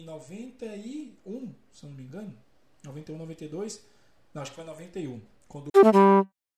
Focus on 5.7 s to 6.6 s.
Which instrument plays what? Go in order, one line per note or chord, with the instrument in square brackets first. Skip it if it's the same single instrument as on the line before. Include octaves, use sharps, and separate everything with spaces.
[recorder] G4
A3
G3